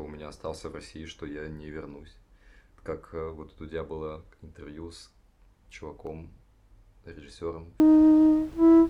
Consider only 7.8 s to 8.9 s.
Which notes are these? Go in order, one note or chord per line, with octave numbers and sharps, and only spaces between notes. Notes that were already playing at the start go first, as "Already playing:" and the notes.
Already playing: D#4
E4